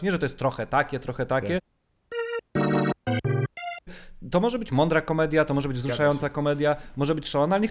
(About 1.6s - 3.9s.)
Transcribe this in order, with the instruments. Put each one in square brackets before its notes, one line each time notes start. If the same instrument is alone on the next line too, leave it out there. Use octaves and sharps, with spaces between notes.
[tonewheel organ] A#4
D3 G3 A#3 D#4 F#4 E6
A2 B3 C5 F#5
A#2 C#3 G4
F5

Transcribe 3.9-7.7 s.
Tak. To może być mądra komedia, to może być wzruszająca komedia, może być szalona, ale niech